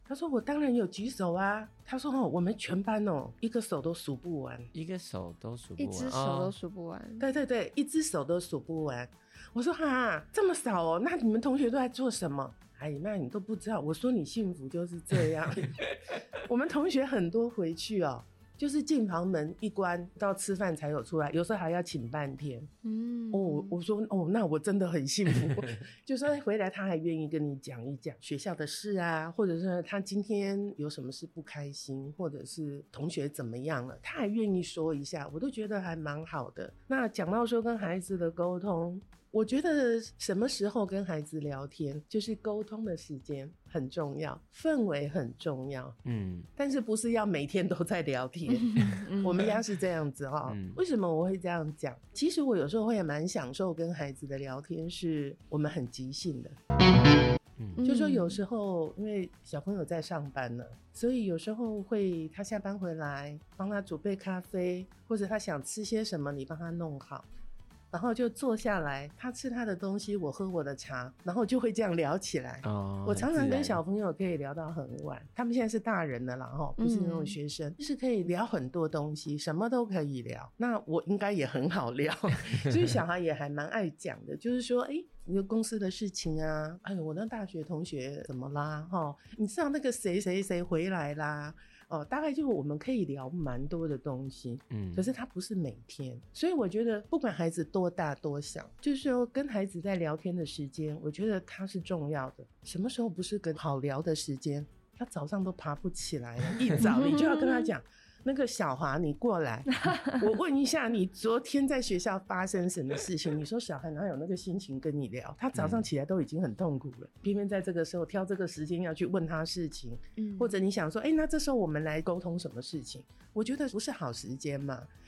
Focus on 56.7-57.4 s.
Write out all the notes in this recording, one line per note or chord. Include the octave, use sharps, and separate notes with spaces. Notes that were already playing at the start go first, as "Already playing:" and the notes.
Already playing: C#2
F#3
B2
D3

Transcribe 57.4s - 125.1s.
嗯，就说有时候因为小朋友在上班呢，所以有时候会他下班回来，帮他煮杯咖啡，或者他想吃些什么，你帮他弄好。然后就坐下来，他吃他的东西，我喝我的茶，然后就会这样聊起来。哦，我常常跟小朋友可以聊到很晚，他们现在是大人了啦，然后不是那种学生，嗯、就是可以聊很多东西，什么都可以聊。那我应该也很好聊，所以小孩也还蛮爱讲的，就是说，哎，你的公司的事情啊，哎呦，我那大学同学怎么啦？哈，你知道那个谁谁谁回来啦？哦，大概就是我们可以聊蛮多的东西，嗯，可是他不是每天，所以我觉得不管孩子多大多小，就是说跟孩子在聊天的时间，我觉得他是重要的。什么时候不是个好聊的时间？他早上都爬不起来了， 一早你就要跟他讲。那个小华，你过来，我问一下，你昨天在学校发生什么事情？你说小孩哪有那个心情跟你聊？他早上起来都已经很痛苦了，偏偏在这个时候挑这个时间要去问他事情，嗯，或者你想说，哎，那这时候我们来沟通什么事情？我觉得不是好时间嘛。